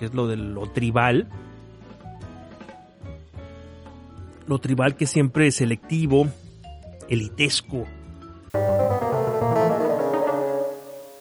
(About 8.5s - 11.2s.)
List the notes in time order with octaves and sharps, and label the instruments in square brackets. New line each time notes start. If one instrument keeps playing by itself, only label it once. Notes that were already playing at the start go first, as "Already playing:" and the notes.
[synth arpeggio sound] G#2 [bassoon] G3
[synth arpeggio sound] G2
[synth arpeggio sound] G#2 [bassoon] C4
[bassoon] B3
[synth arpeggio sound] B2 [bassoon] A#3
[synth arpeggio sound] C3 [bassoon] A3
[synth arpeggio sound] B2
[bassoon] A3
[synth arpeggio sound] A#2 [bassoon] A#3
[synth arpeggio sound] E3 [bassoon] A3
[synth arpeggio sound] F3
[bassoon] G#3 [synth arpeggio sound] A#3
[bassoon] D#3
[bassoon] D3 [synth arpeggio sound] B3
[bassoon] C#3 [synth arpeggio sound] C#4
[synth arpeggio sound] D#4
[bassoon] D3
[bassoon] C#3 [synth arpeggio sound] D4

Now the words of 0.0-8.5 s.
es lo de lo tribal lo tribal que siempre es selectivo, elitesco,